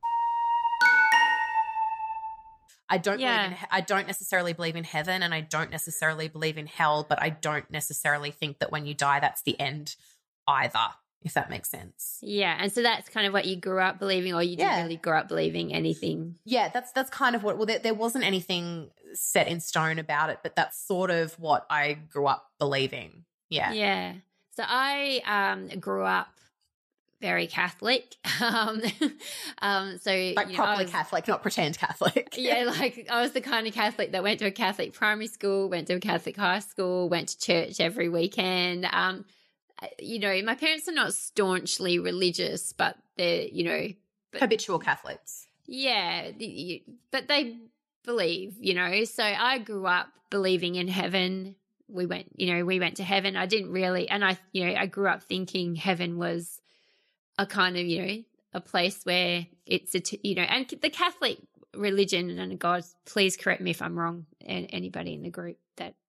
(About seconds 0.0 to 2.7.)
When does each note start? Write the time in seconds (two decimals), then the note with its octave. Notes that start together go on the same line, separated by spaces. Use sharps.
0.03 A#5
0.81 A5 F#6 C#7
1.12 A#5 A#6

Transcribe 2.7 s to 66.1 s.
I don't yeah. believe in, I don't necessarily believe in heaven and I don't necessarily believe in hell, but I don't necessarily think that when you die, that's the end either if that makes sense. Yeah, and so that's kind of what you grew up believing, or you didn't really grow up believing anything. Yeah, that's that's kind of what. Well, there, there, wasn't anything set in stone about it, but that's sort of what I grew up believing. Yeah, yeah. So I um, grew up very Catholic. Um, um, so like properly was, Catholic, not pretend Catholic. yeah, like I was the kind of Catholic that went to a Catholic primary school, went to a Catholic high school, went to church every weekend. Um, you know, my parents are not staunchly religious, but they're, you know, but, habitual Catholics. Yeah, but they believe, you know. So I grew up believing in heaven. We went, you know, we went to heaven. I didn't really, and I, you know, I grew up thinking heaven was a kind of, you know, a place where it's a, t- you know, and the Catholic religion and God, please correct me if I'm wrong, and anybody in the group that